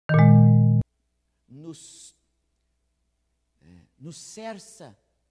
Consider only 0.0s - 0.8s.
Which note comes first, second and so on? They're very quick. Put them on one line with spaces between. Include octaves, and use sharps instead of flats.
D#3 A#2 G#3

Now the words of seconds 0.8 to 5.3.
nos, é, nos cerça